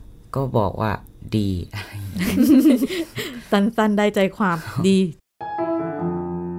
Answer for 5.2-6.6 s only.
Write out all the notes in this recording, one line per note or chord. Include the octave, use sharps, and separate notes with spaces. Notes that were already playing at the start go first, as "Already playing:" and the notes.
G#5
E4
D3
F2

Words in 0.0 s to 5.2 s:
ก็บอกว่าดีสั้นๆได้ใจความดี